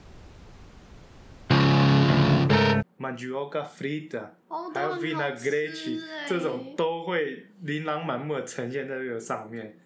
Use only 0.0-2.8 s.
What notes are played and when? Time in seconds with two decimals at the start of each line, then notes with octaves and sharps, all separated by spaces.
1.51 C#2 C#3 F3
2.09 D2
2.50 C#2 G#2 A3 A4 A#4